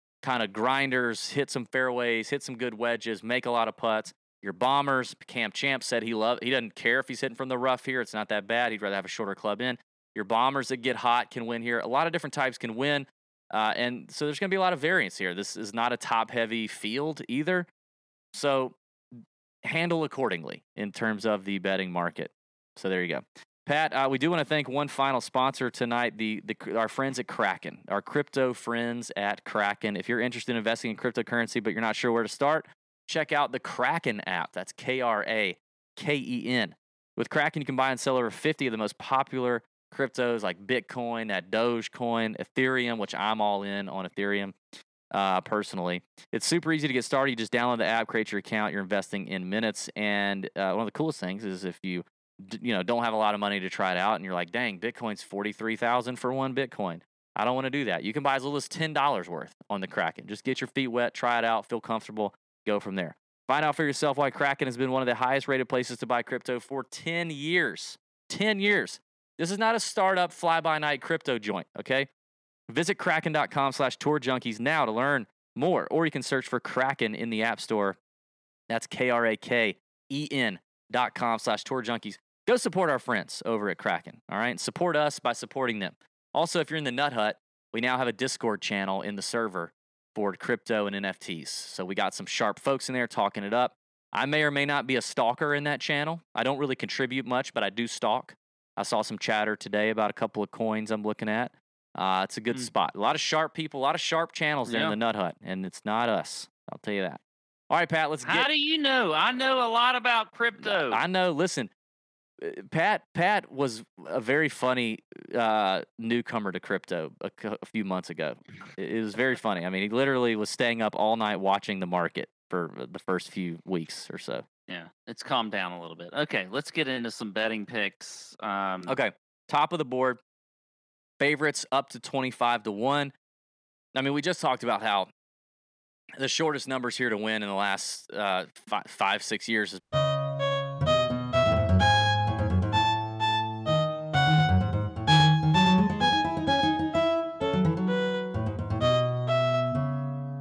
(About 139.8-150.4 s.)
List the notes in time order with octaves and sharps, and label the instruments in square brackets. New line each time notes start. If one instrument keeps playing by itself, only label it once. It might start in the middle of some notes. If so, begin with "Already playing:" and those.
[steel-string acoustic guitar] C#3 [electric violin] D#5
[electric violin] C#5
[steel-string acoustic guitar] C#3
[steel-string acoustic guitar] B2 [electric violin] D#5
[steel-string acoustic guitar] B2
[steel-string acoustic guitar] B2 [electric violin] E5
[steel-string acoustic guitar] A2
F#2
G#2
F#2
[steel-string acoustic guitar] G#2 [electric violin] G#5
[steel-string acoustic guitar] A2
G#2
F#2
G#2
[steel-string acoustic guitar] A2 [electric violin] A5
[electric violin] A5
[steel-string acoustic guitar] D#3 [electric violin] D#5
[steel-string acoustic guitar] C#3 [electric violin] F#5
[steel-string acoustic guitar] D#3
G#2
F#2
G#2
G#2
A2
[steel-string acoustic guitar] D#3 [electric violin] G#5
[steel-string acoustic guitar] D#3
D#3
[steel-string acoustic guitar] F#3 [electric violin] A5
[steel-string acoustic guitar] F#3
G#3
G#3
[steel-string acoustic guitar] B3 [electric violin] G#5
[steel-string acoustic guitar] D#4
E4
D#4
[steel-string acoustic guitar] C#4 [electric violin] G#5
[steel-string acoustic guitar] D#4
D#4
[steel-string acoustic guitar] E4 [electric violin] E5
[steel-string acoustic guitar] C#4 [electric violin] A4
[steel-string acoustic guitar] F#3
E3
F#3
[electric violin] B4
[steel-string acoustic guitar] A2
G#2
G#2
A2
[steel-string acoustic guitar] B2 [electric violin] D#5
[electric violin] E5
[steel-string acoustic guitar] C#3